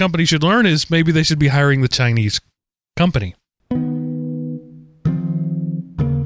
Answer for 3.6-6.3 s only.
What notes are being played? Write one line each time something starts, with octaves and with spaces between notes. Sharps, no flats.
D#3 B3
D#3 F3 C4
D#2 C#3 G#3 A#3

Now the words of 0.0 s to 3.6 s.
company should learn is maybe they should be hiring the Chinese company